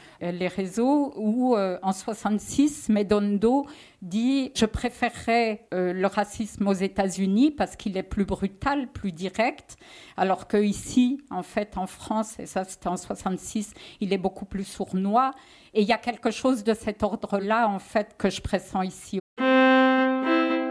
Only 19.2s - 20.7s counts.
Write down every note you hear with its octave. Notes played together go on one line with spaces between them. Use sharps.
C4
C4 E4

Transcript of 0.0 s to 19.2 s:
les réseaux où en 66, Medondo dit je préférerais le racisme aux États-Unis parce qu'il est plus brutal, plus direct, alors que ici, en fait, en France, et ça c'était en 66, il est beaucoup plus sournois. Et il y a quelque chose de cet ordre-là, en fait, que je pressens ici